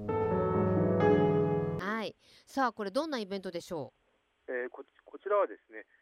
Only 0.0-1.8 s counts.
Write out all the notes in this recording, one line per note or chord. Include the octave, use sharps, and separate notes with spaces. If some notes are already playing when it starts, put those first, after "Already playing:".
Already playing: G#2
E2 A4
F#3
G#2
E3
D3 G#4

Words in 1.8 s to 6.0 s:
はいさあこれどんなイベントでしょえーここちらはですね、